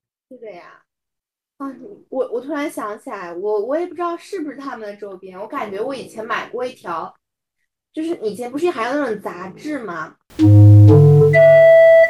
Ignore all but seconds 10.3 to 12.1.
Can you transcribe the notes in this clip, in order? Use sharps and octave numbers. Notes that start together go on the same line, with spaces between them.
G#2
D3
E5